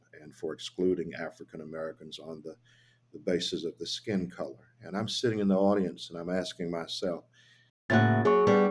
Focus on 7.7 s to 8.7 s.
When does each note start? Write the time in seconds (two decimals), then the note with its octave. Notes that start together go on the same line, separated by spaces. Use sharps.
7.90 A2 C#3 A#3 F#4 A6
8.25 F#3 G#4 C#6
8.47 G3 B3 D4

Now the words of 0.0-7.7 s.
and for excluding African Americans on the, the basis of the skin color. And I'm sitting in the audience and I'm asking myself,